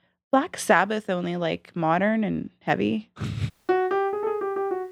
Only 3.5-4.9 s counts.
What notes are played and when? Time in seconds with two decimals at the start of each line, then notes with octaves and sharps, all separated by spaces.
3.69 F#4
3.91 G4
4.13 G#4
4.23 A4
4.27 G#4
4.41 G4
4.56 G4
4.71 F#4